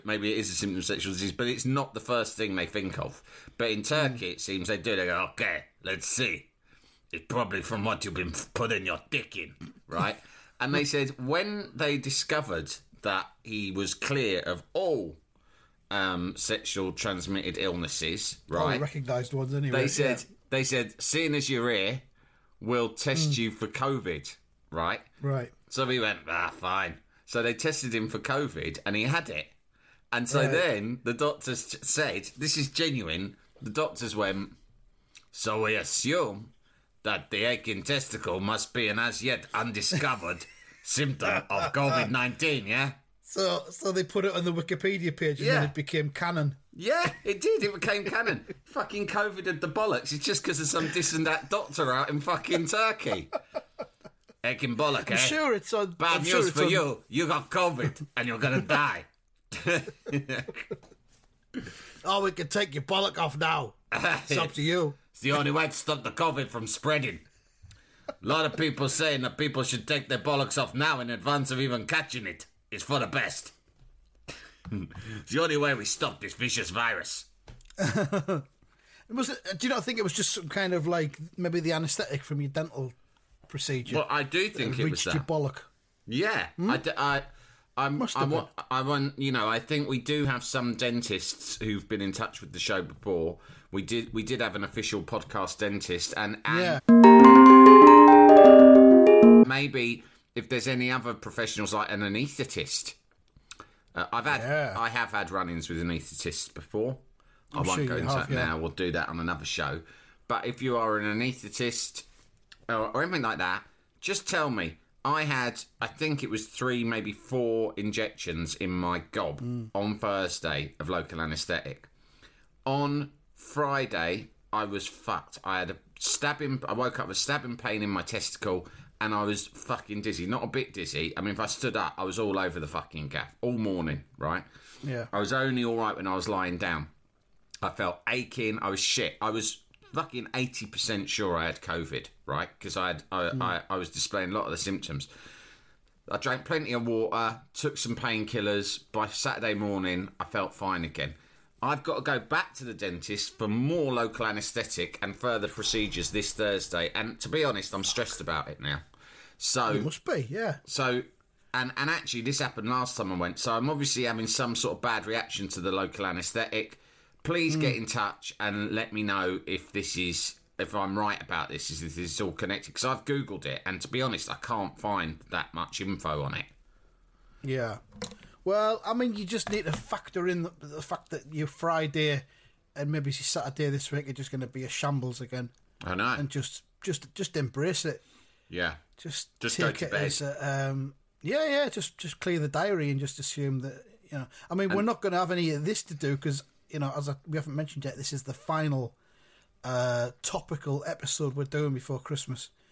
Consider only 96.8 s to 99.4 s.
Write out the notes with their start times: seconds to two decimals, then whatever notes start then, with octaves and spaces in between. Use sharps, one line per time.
96.89 A#3
97.04 G4 A#5
97.20 C4 C6
97.35 C4
97.46 G4 C6
97.66 G#4 C6
97.82 D4
97.87 A#5
97.98 D4
98.08 G#4 G5
98.29 G4 D#5
98.37 D5
98.44 C4 D#5
98.59 C4
98.75 G4
98.91 F4
99.07 G#4
99.23 A#3